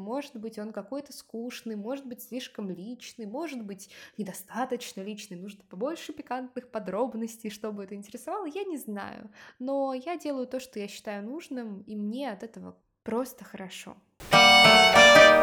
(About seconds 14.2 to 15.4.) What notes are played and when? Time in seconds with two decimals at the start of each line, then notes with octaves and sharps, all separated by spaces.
14.33 G3 A#3 F#5
14.64 F#3 A3
14.94 G3 A#3 D5
15.15 D#4 G4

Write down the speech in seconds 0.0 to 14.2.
Может быть, он какой-то скучный, может быть, слишком личный, может быть, недостаточно личный, нужно побольше пикантных подробностей, чтобы это интересовало, я не знаю. Но я делаю то, что я считаю нужным, и мне от этого просто хорошо.